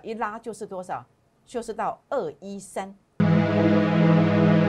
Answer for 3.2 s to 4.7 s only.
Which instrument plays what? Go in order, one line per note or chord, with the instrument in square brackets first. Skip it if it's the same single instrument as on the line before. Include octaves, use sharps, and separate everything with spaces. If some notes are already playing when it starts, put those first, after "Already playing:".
Already playing: [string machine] G#2 E3 G#3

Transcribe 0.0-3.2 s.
一拉就是多少？就是到二一三，